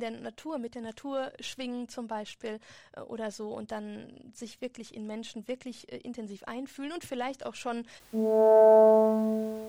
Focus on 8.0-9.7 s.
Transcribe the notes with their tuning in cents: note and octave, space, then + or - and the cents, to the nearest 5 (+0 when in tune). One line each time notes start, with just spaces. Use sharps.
A3 -10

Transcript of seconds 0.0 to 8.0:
der Natur, mit der Natur schwingen zum Beispiel äh, oder so und dann sich wirklich in Menschen wirklich äh, intensiv einfühlen und vielleicht auch schon